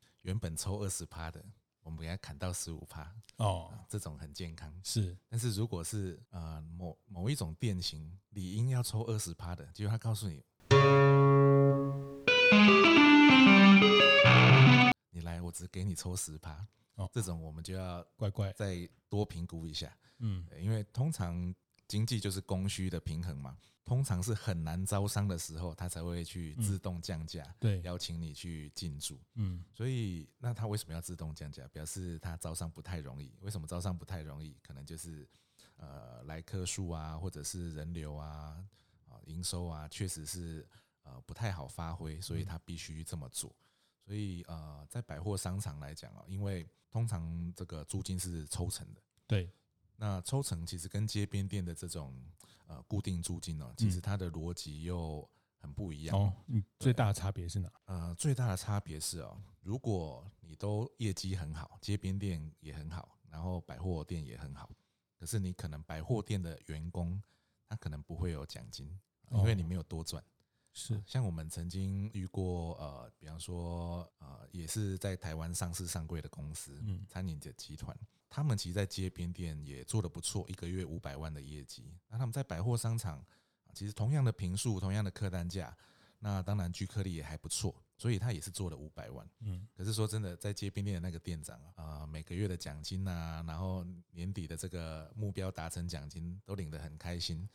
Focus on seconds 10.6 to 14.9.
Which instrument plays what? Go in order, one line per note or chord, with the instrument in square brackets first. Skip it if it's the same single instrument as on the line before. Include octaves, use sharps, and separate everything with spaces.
[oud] C#3
[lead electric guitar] B4
G#3
G4
E4
D4
C4
G3
G#4
C#5
B1
C3
B3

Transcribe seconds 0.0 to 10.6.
原本抽二十趴的，我们给他砍到十五趴哦，这种很健康是。但是如果是呃某某一种店型理应要抽二十趴的，结果他告诉你，